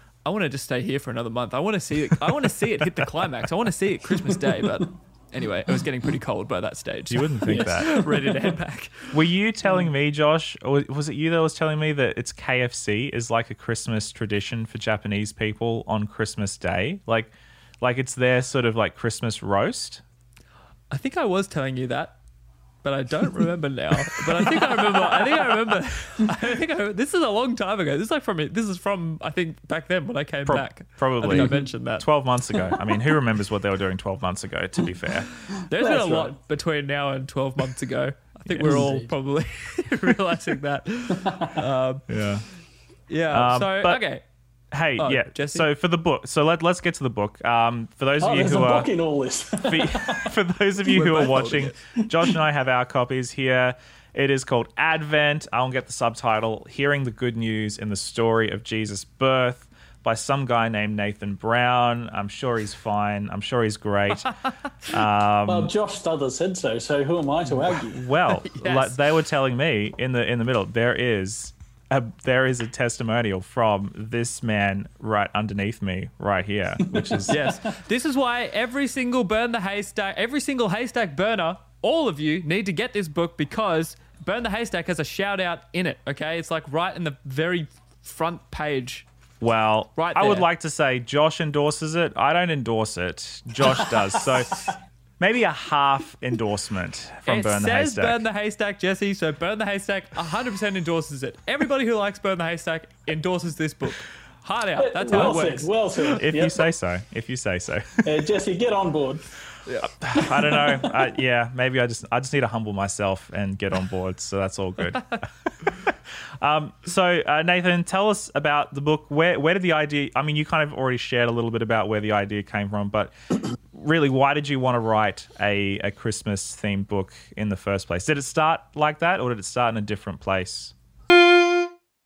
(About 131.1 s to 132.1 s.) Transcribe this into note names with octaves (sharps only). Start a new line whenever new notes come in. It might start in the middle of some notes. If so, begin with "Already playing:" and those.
Already playing: F4